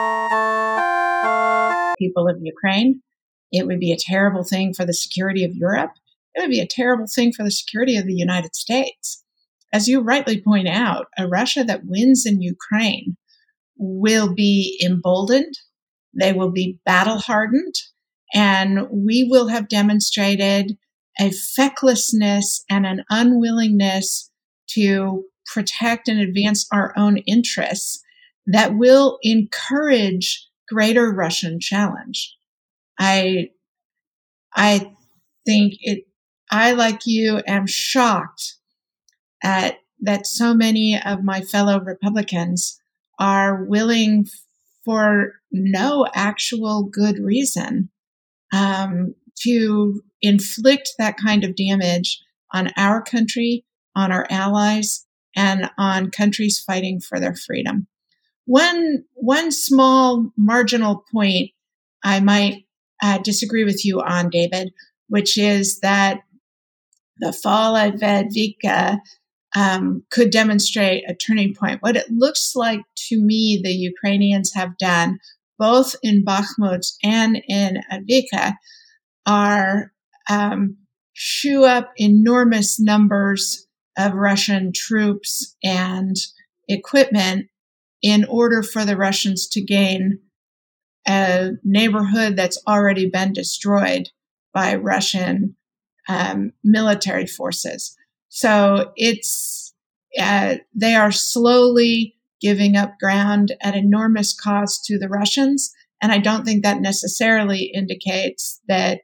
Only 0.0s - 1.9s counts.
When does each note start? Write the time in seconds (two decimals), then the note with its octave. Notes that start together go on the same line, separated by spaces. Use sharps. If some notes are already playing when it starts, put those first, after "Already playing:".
Already playing: A3 A#5
0.30 A3 A5
0.77 F4 G5
1.23 A3 F5
1.69 F4 A5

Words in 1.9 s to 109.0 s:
people of Ukraine. It would be a terrible thing for the security of Europe. It would be a terrible thing for the security of the United States. As you rightly point out, a Russia that wins in Ukraine will be emboldened, they will be battle hardened, and we will have demonstrated a fecklessness and an unwillingness to protect and advance our own interests that will encourage greater Russian challenge. I, I think it, I, like you, am shocked at that so many of my fellow Republicans are willing for no actual good reason um, to inflict that kind of damage on our country, on our allies, and on countries fighting for their freedom. One, one small marginal point I might uh, disagree with you on, David, which is that the fall of Avdiivka um, could demonstrate a turning point. What it looks like to me, the Ukrainians have done both in Bakhmut and in Avdiivka are um, up enormous numbers of Russian troops and equipment in order for the Russians to gain a neighborhood that's already been destroyed by Russian um, military forces. So it's uh, they are slowly giving up ground at enormous cost to the Russians, and I don't think that necessarily indicates that